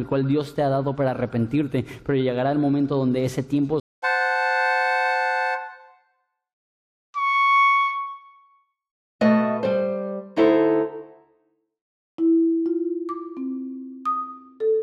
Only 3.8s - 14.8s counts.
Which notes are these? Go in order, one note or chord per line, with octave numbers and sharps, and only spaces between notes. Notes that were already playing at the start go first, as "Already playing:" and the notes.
C5 F#5 A5
C#6
B2 A3 B4 D#5 E5
G3 C5
D2 D#4 E4 A4 C5
E4
F4
D6
C4
D#6
A4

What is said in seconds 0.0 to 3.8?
el cual Dios te ha dado para arrepentirte, pero llegará el momento donde ese tiempo